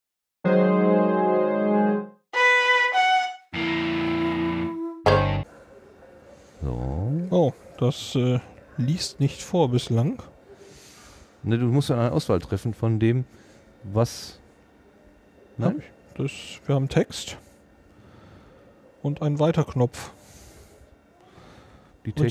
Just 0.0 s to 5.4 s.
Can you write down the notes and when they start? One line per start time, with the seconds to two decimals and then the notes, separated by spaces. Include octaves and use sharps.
0.44 D#3 F#3 G#3 G#4 C5
2.35 B4
2.94 F#5
3.54 F2 A#3 E4
5.06 G1 G2 D#3 C#4 C5